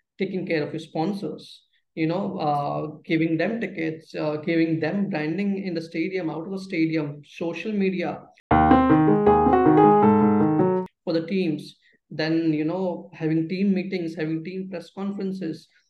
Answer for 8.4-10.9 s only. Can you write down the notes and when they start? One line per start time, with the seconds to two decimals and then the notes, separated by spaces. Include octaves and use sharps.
8.51 D#2
8.71 C4
8.90 D#3
9.07 G#3
9.26 D#2 G#4
9.46 C4
9.53 F#4
9.65 D#3
9.77 G#4
9.83 G#3
10.02 G#2 A4
10.21 G#2
10.40 D#3
10.59 F#3